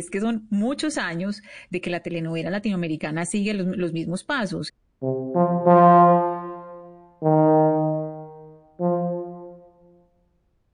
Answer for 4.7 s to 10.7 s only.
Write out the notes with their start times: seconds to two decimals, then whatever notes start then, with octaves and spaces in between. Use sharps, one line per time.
5.03 C3
5.35 F3
5.66 F3
7.23 D#3
8.80 F3